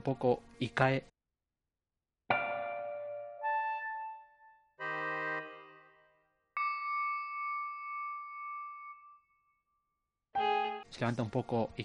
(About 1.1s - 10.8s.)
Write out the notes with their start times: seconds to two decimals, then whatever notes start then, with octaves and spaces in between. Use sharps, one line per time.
2.30 D5 F5
3.43 A5
4.80 D#3 G4 C5 D#5 B5
6.57 D6 C#7
10.35 A3 G#4 G5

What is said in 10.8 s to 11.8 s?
se levanta un poco y